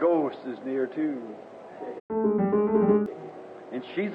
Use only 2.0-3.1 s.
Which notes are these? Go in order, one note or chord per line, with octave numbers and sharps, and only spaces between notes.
A3
G#3
G3
G#3
A3
G#3
G3
G#3